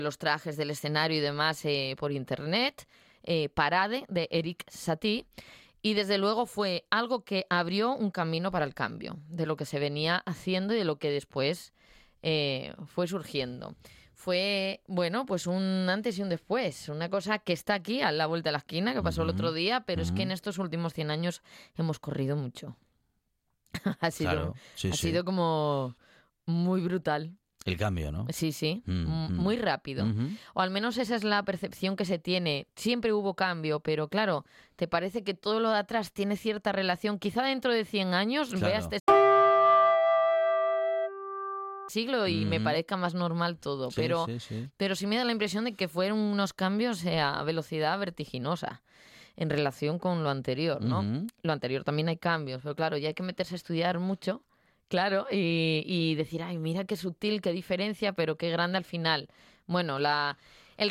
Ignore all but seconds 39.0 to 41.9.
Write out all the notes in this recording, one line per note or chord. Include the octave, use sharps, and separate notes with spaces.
G4 E5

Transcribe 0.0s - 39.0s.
los trajes del escenario y demás eh, por internet. Eh, Parade de Eric Satie. Y desde luego fue algo que abrió un camino para el cambio de lo que se venía haciendo y de lo que después eh, fue surgiendo. Fue, bueno, pues un antes y un después. Una cosa que está aquí a la vuelta de la esquina, que pasó el otro día, pero es que en estos últimos 100 años hemos corrido mucho. ha sido, Claro, sí, ha sí. sido como muy brutal. El cambio, ¿no? Sí, sí, Mm, mm. muy rápido. O al menos esa es la percepción que se tiene. Siempre hubo cambio, pero claro, te parece que todo lo de atrás tiene cierta relación. Quizá dentro de 100 años Claro. vea este